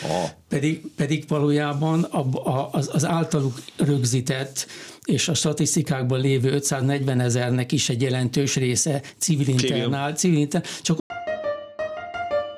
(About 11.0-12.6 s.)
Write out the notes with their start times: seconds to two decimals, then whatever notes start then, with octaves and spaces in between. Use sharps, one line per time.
11.10 F5
11.27 D#5
11.44 D5
11.79 D#5
11.97 F5
12.14 F5
12.31 D5